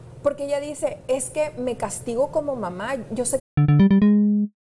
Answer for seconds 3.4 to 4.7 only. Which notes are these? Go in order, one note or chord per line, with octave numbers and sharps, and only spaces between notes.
D3
D3
G3
G3
G#3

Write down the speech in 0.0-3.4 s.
porque ella dice, es que me castigo como mamá, yo sé